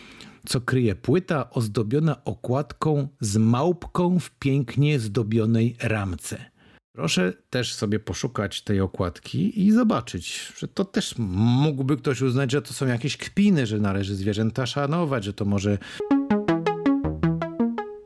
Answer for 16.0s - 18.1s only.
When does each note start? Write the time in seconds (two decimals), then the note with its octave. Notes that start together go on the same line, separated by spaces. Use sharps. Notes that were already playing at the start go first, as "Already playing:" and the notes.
Already playing: G#4
16.11 C#4
16.30 G#3
16.48 E3
16.66 G#4
16.86 C#4
17.04 D#2
17.23 E3
17.42 E4
17.60 A#3
17.78 G#4